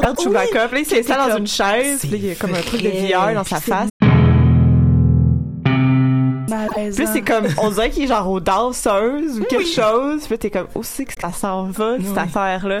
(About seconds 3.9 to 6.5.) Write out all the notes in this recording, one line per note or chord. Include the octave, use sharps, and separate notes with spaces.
E2 B2 D3 G#3
C3